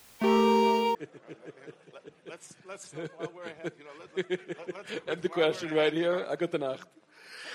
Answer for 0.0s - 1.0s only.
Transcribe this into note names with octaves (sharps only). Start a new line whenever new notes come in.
A3 G4 A#4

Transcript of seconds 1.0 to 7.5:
let's let's while we're ahead, you know, let, let, let's End the question right here. I got nacht.